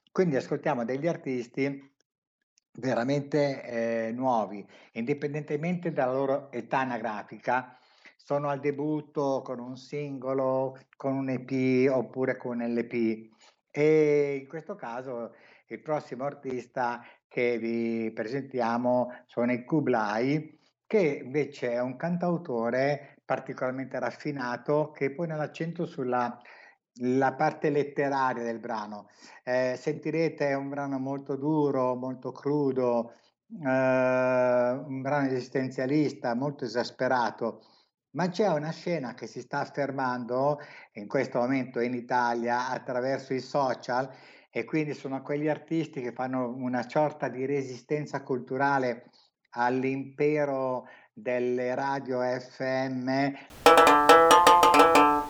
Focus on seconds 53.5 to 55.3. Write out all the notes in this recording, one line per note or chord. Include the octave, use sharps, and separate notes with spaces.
E3
E3
D3
E3
F3
F3
F3
D3
E3
D3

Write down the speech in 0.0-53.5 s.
Quindi ascoltiamo degli artisti veramente eh, nuovi, indipendentemente dalla loro età anagrafica, sono al debutto con un singolo, con un EP oppure con un LP. E in questo caso il prossimo artista che vi presentiamo sono i Kublai, che invece è un cantautore particolarmente raffinato che pone l'accento sulla la parte letteraria del brano. Eh, sentirete un brano molto duro, molto crudo, eh, un brano esistenzialista, molto esasperato, ma c'è una scena che si sta affermando in questo momento in Italia attraverso i social e quindi sono quegli artisti che fanno una sorta di resistenza culturale all'impero delle radio FM